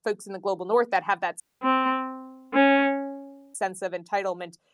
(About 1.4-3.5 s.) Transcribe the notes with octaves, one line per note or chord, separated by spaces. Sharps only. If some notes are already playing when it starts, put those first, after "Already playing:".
C4
C#4